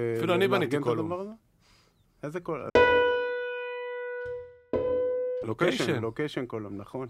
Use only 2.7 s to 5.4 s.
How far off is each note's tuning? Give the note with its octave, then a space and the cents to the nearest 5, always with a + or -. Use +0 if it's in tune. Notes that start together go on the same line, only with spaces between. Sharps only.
B4 -15
B4 +25